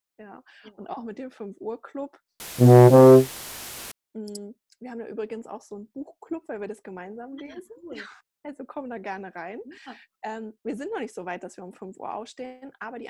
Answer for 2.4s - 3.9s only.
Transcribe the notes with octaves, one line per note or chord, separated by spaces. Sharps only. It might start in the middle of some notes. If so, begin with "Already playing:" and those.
B2
C3